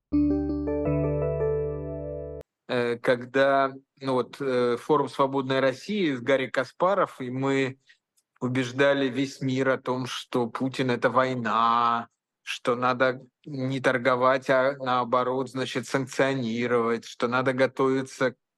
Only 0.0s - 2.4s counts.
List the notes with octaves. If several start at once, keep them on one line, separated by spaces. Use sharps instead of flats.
D2 D3 D4
D4 G4
D4
A4 D5
D2 D3 B4 E5
A4 D5
B4 E5
A4 D5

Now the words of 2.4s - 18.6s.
когда ну вот, э, форум «Свободной России» с Гарри Каспаров, и мы убеждали весь мир о том, что Путин— это война, что надо не торговать, а наоборот, значит, санкционировать, что надо готовиться